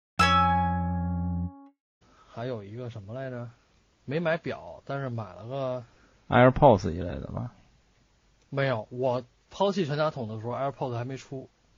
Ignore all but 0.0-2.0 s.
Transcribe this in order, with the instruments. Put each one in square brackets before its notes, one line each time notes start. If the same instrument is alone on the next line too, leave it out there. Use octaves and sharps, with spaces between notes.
[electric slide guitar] F2 [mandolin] C#4 G#5 E6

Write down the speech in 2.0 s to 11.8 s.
还有一个什么来着？没买表，但是买了个，AirPods 一类的吧。没有。我抛弃全家桶的时候，AirPods 还没出。